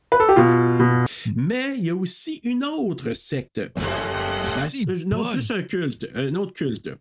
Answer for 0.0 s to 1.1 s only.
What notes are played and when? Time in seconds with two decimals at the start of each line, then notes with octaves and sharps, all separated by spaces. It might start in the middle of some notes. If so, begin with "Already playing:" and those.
0.12 B4
0.20 A4
0.29 G4
0.36 B2 F4
0.80 B2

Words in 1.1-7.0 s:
Hmm. Mais il y a aussi une autre secte. Ben, c'est- non, plus un culte. Un autre culte.